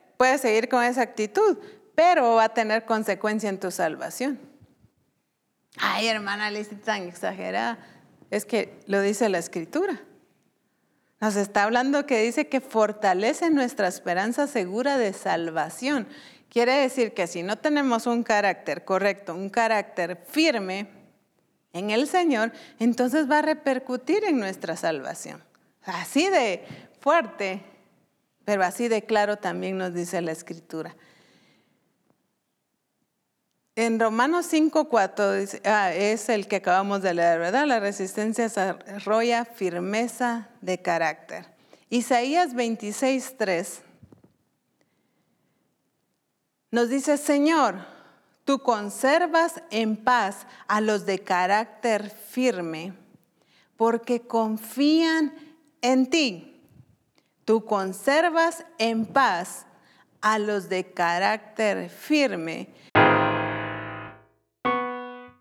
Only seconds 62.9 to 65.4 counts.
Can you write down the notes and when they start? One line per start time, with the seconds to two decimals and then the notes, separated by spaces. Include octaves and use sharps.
62.95 A1 D#3 C4 F4 G#4 B4
64.65 B3 C#6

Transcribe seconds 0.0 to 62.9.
puedes seguir con esa actitud, pero va a tener consecuencia en tu salvación. Ay, hermana, le tan exagerada. Es que lo dice la escritura. Nos está hablando que dice que fortalece nuestra esperanza segura de salvación. Quiere decir que si no tenemos un carácter correcto, un carácter firme en el Señor, entonces va a repercutir en nuestra salvación. Así de fuerte, pero así de claro también nos dice la Escritura. En Romanos 5.4 ah, es el que acabamos de leer, ¿verdad? La resistencia desarrolla firmeza de carácter. Isaías 26.3 nos dice, Señor, tú conservas en paz a los de carácter firme, porque confían en ti. Tú conservas en paz a los de carácter firme,